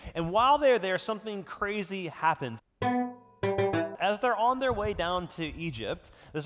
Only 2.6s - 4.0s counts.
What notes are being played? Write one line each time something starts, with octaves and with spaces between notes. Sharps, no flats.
B3
G3
G3
E3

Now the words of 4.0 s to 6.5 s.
As they're on their way down to Egypt, this